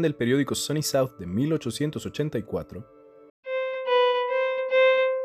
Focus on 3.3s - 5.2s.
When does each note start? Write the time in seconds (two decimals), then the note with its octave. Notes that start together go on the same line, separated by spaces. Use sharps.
3.46 C5
3.87 B4
4.29 C5
4.70 C5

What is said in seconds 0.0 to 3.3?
del periódico Sunny South de 1884,